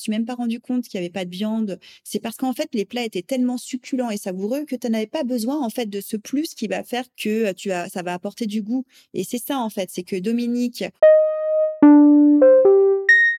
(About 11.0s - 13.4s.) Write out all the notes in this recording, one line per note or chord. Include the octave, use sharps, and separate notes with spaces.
D#5
D4
C5
G4
A#6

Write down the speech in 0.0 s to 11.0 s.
suis même pas rendu compte qu'il y avait pas de viande. C'est parce qu'en fait les plats étaient tellement succulents et savoureux que tu n'avais pas besoin en fait de ce plus qui va faire que tu as ça va apporter du goût. Et c'est ça en fait, c'est que Dominique